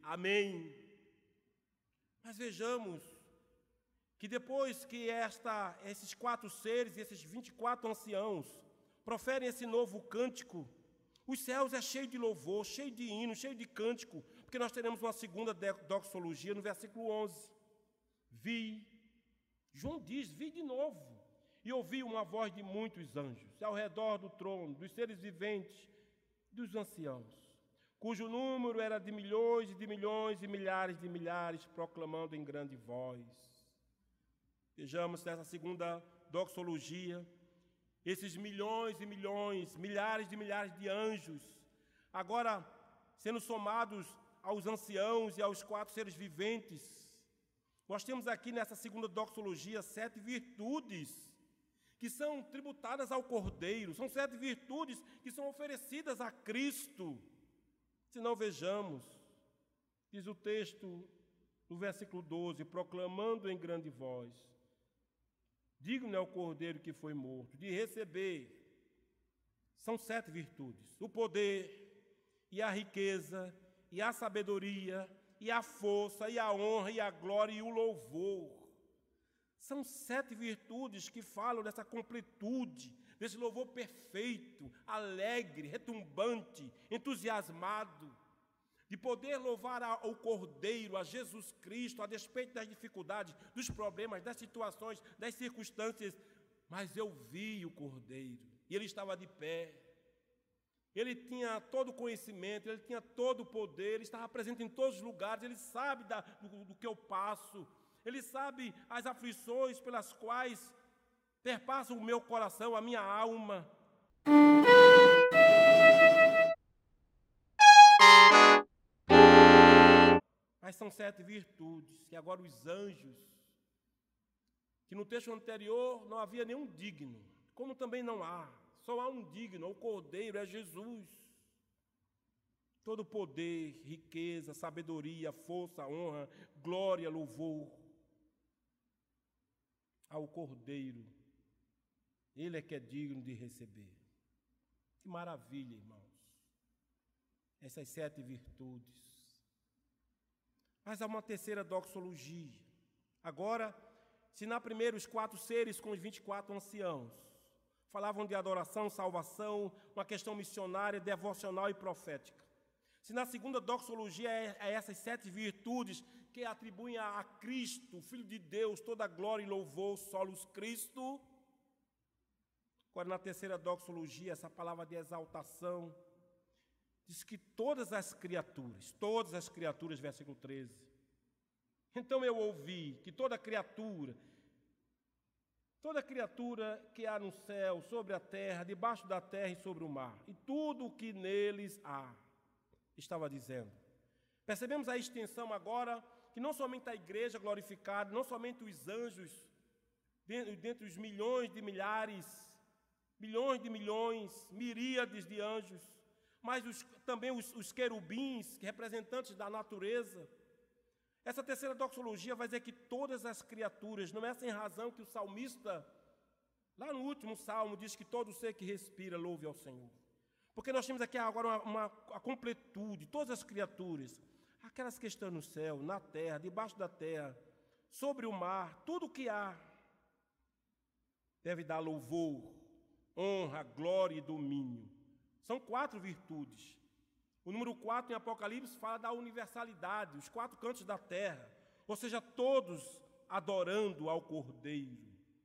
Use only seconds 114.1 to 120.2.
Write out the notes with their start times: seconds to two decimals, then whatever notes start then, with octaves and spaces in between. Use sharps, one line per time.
114.28 D4
114.67 B4
115.35 E5
117.61 G#5
117.99 G3 G#4 A#5 C6
118.30 G#3 B3 D4 F#4 G#4
119.10 F2 D4 G4 G#4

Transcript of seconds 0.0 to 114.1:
Amém. Mas vejamos que depois que esta, esses quatro seres, esses 24 anciãos, proferem esse novo cântico, os céus é cheio de louvor, cheio de hino, cheio de cântico, porque nós teremos uma segunda doxologia no versículo 11. Vi, João diz, vi de novo, e ouvi uma voz de muitos anjos, ao redor do trono, dos seres viventes, dos anciãos, cujo número era de milhões e de milhões e milhares de milhares, proclamando em grande voz. Vejamos nessa segunda doxologia, esses milhões e milhões, milhares de milhares de anjos, agora sendo somados aos anciãos e aos quatro seres viventes. Nós temos aqui nessa segunda doxologia sete virtudes que são tributadas ao Cordeiro, são sete virtudes que são oferecidas a Cristo. Se não vejamos, diz o texto no versículo 12, proclamando em grande voz: Digno é o cordeiro que foi morto, de receber. São sete virtudes: o poder, e a riqueza, e a sabedoria, e a força, e a honra, e a glória, e o louvor. São sete virtudes que falam dessa completude, desse louvor perfeito, alegre, retumbante, entusiasmado de poder louvar ao Cordeiro, a Jesus Cristo, a despeito das dificuldades, dos problemas, das situações, das circunstâncias. Mas eu vi o Cordeiro e ele estava de pé. Ele tinha todo o conhecimento, ele tinha todo o poder, ele estava presente em todos os lugares, ele sabe da, do, do que eu passo, ele sabe as aflições pelas quais perpassam o meu coração, a minha alma.